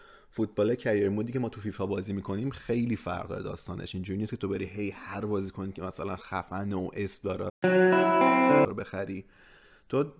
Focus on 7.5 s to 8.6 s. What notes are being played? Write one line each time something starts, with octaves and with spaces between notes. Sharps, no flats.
F#3
E4
C4
D3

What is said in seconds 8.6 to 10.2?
رو بخری. تو